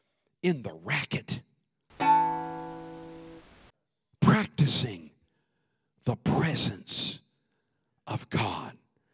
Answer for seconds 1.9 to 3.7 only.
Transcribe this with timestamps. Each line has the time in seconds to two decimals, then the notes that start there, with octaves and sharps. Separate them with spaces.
2.00 E3 C#4 F#5 A5